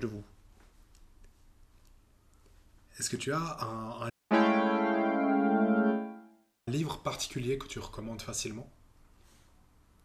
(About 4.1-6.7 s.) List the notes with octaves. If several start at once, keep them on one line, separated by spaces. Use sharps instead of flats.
G#3 A3 C#4 E4 F5 G5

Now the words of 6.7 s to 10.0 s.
livre particulier que tu recommandes facilement?